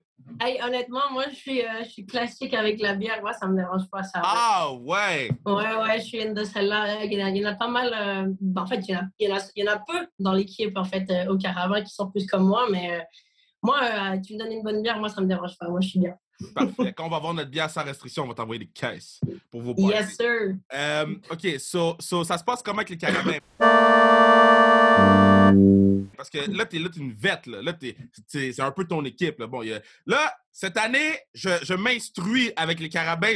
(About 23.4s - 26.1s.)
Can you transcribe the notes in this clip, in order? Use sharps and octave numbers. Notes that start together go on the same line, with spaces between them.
A3 A#3 D5
G2